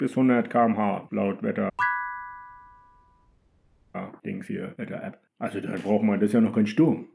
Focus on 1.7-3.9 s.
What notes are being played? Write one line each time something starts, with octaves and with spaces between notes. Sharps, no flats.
B5 D6 F#6 G#6 B6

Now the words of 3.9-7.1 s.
things here at your app. Also da braucht man, das ist ja noch kein Sturm.